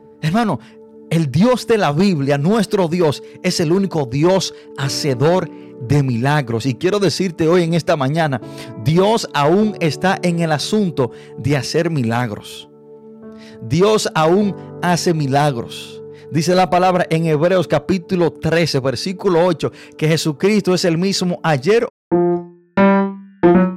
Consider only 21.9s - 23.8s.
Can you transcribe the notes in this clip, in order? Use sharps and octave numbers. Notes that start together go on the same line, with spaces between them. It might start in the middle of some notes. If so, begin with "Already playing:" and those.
F3
G3
F3
F#3